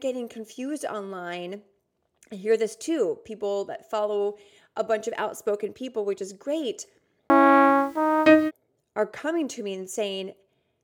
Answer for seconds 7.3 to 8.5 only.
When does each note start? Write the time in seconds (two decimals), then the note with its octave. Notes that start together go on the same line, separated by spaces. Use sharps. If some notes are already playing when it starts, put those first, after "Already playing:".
Already playing: C#4 E4
7.96 D#4
8.26 D#4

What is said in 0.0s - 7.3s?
getting confused online I hear this too. People that follow a bunch of outspoken people, which is great,